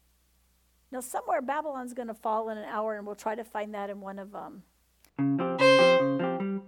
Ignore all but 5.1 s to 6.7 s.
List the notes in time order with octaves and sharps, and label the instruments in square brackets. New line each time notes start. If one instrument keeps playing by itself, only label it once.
[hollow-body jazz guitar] C#3
F3 C4 G4
[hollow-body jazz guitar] C#3 [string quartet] C5
[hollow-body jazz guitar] F3 C4 G4
C#3
F3 C4 G4
G3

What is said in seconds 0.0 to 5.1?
Now, somewhere Babylon's going to fall in an hour, and we'll try to find that in one of um,